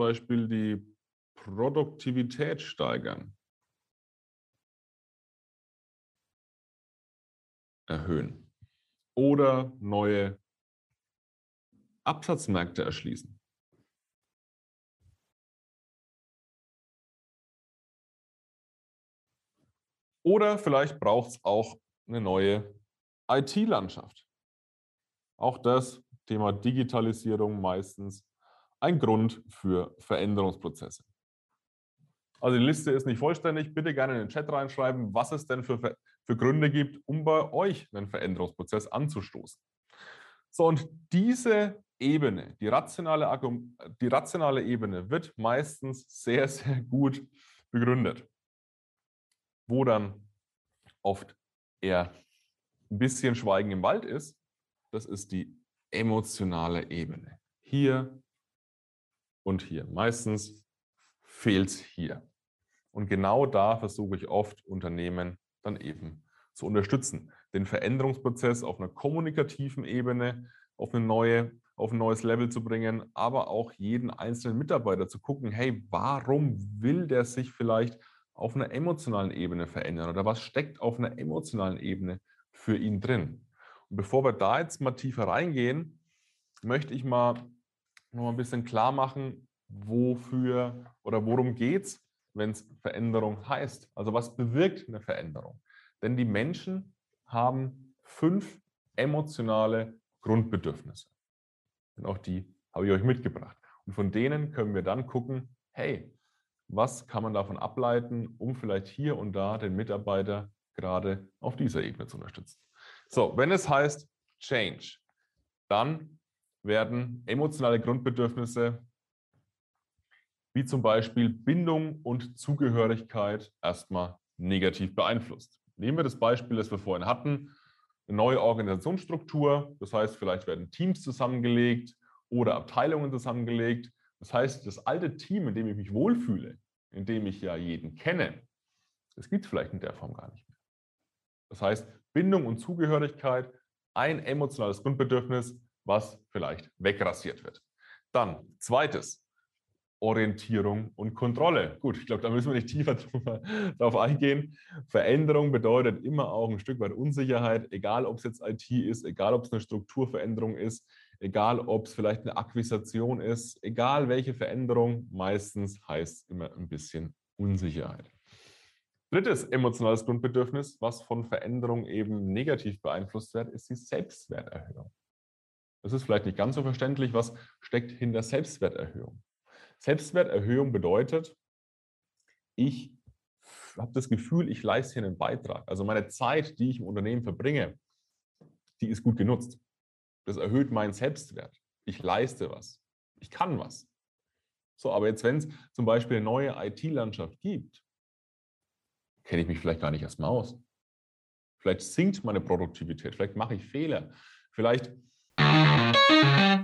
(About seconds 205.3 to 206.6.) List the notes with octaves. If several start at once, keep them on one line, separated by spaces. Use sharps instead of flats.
D2
D#3
D2
A#2
C#5
D#4
C#3
G3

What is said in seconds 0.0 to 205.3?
Beispiel die Produktivität steigern, erhöhen oder neue Absatzmärkte erschließen. Oder vielleicht braucht es auch eine neue IT-Landschaft. Auch das Thema Digitalisierung meistens ein Grund für Veränderungsprozesse. Also die Liste ist nicht vollständig. Bitte gerne in den Chat reinschreiben, was es denn für, für Gründe gibt, um bei euch einen Veränderungsprozess anzustoßen. So, und diese Ebene, die rationale, die rationale Ebene, wird meistens sehr, sehr gut begründet wo dann oft eher ein bisschen Schweigen im Wald ist, das ist die emotionale Ebene. Hier und hier. Meistens fehlt es hier. Und genau da versuche ich oft Unternehmen dann eben zu unterstützen, den Veränderungsprozess auf einer kommunikativen Ebene auf eine neue, auf ein neues Level zu bringen, aber auch jeden einzelnen Mitarbeiter zu gucken, hey, warum will der sich vielleicht auf einer emotionalen Ebene verändern oder was steckt auf einer emotionalen Ebene für ihn drin. Und bevor wir da jetzt mal tiefer reingehen, möchte ich mal noch ein bisschen klar machen, wofür oder worum geht's, wenn es Veränderung heißt. Also was bewirkt eine Veränderung? Denn die Menschen haben fünf emotionale Grundbedürfnisse. Und auch die habe ich euch mitgebracht. Und von denen können wir dann gucken, hey, was kann man davon ableiten, um vielleicht hier und da den Mitarbeiter gerade auf dieser Ebene zu unterstützen. So, wenn es heißt Change, dann werden emotionale Grundbedürfnisse wie zum Beispiel Bindung und Zugehörigkeit erstmal negativ beeinflusst. Nehmen wir das Beispiel, das wir vorhin hatten, eine neue Organisationsstruktur, das heißt, vielleicht werden Teams zusammengelegt oder Abteilungen zusammengelegt. Das heißt, das alte Team, in dem ich mich wohlfühle, in dem ich ja jeden kenne, das gibt es vielleicht in der Form gar nicht mehr. Das heißt, Bindung und Zugehörigkeit, ein emotionales Grundbedürfnis, was vielleicht wegrasiert wird. Dann, zweites, Orientierung und Kontrolle. Gut, ich glaube, da müssen wir nicht tiefer darauf eingehen. Veränderung bedeutet immer auch ein Stück weit Unsicherheit, egal ob es jetzt IT ist, egal ob es eine Strukturveränderung ist, egal ob es vielleicht eine Akquisition ist, egal welche Veränderung, meistens heißt immer ein bisschen Unsicherheit. Drittes emotionales Grundbedürfnis, was von Veränderung eben negativ beeinflusst wird, ist die Selbstwerterhöhung. Das ist vielleicht nicht ganz so verständlich, was steckt hinter Selbstwerterhöhung. Selbstwerterhöhung bedeutet, ich habe das Gefühl, ich leiste hier einen Beitrag. Also meine Zeit, die ich im Unternehmen verbringe, die ist gut genutzt. Das erhöht meinen Selbstwert. Ich leiste was. Ich kann was. So, aber jetzt, wenn es zum Beispiel eine neue IT-Landschaft gibt, kenne ich mich vielleicht gar nicht erstmal aus. Vielleicht sinkt meine Produktivität, vielleicht mache ich Fehler, vielleicht